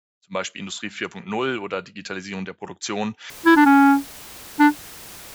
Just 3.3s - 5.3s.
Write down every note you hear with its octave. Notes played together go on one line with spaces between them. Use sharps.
E4
D4
C#4
D4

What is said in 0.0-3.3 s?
zum Beispiel Industrie 4.0 oder Digitalisierung der Produktion,